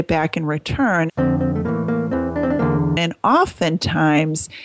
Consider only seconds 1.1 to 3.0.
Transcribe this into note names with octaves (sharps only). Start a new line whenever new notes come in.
F2 D3 C4
C4
A3
A2 E3 A#3
A#3
E2 E3 C4
D4
C4
D4
E2 D3 A#3